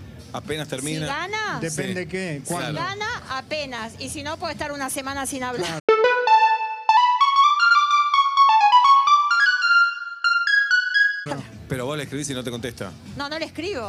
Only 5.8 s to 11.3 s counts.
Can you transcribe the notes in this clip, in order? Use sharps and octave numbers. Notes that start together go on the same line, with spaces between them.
A4
B4
A5
A5
B5
C#6
C#6
D6
F6
F6
D6
D6
C#6
C#6
A5
G#5
B5
C#6
D6
F6
G#6
F#6
F6
F6
G#6
F#6
G#6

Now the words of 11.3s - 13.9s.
Claro. Pero vos le escribís y no te contesta. No, no le escribo.